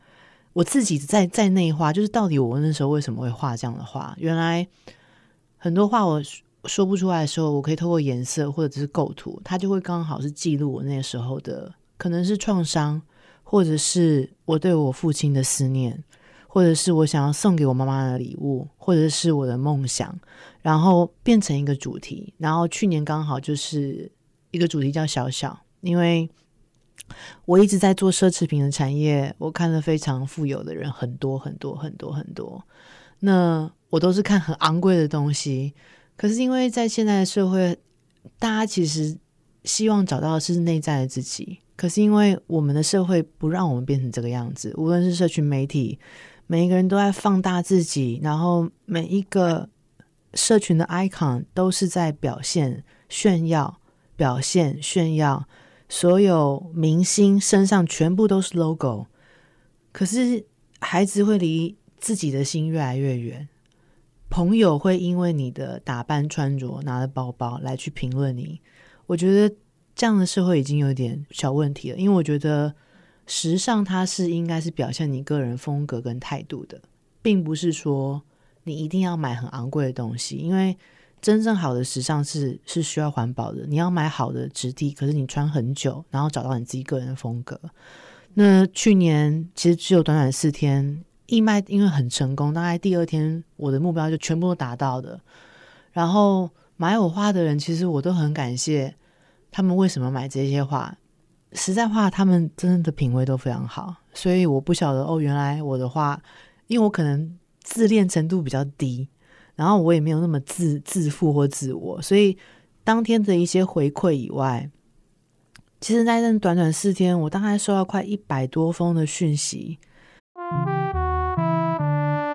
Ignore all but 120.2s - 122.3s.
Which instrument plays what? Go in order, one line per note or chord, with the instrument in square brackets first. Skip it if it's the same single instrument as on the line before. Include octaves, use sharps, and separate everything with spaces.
[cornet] F4
[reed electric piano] C#3 E3
[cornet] G4
[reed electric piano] D#2 [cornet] F#4
[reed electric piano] C#3 E3 [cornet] E4
[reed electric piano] D3 [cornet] D4